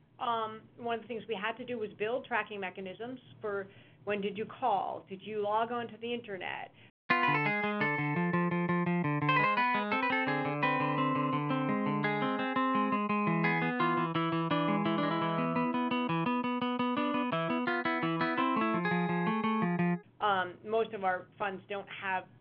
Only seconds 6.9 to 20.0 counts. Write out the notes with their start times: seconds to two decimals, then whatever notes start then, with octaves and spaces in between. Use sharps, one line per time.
7.10 B3 F4
7.23 D3 B4
7.34 A4
7.46 G#3 G#4
7.64 G#3
7.80 D3 A4
7.98 D3
8.16 F3
8.33 F3
8.51 F3
8.69 F3
8.86 F3
9.04 D3
9.22 D3
9.29 C5
9.36 B4
9.39 G#3 C5
9.57 B3 B4
9.74 G#3
9.92 C4 A4
10.03 B4
10.10 C4 A4
10.27 D3 G#4
10.45 D3
10.63 C4 B4
10.80 D3
10.98 C4
11.15 D3
11.33 D3
11.50 C4
11.69 G#3
11.86 D3
12.04 G#3 G#4
12.22 C4
12.39 C4
12.56 C4
12.75 G#3
12.92 G#3
13.09 G#3
13.27 E3
13.44 B3 G#4
13.62 B3
13.80 E3 F4
13.97 E3
14.15 E3 E4
14.32 E3
14.51 E3 D4
14.68 G#3
14.85 E3 E4
14.98 D4
15.03 G#3
15.11 E4
15.21 E3
15.38 B3
15.56 B3
15.74 B3
15.91 B3
16.09 E3
16.26 B3
16.44 B3
16.62 B3
16.79 B3
16.97 B3 D4
17.14 B3
17.32 E3 E4
17.50 B3
17.67 B3 F4
17.85 B3 E4
18.03 E3 E4
18.21 B3 E4
18.38 C4 E4
18.56 A3 E4
18.74 F3
18.85 G#4
18.91 F3
19.09 F3
19.27 A3
19.44 A3
19.62 F3
19.79 F3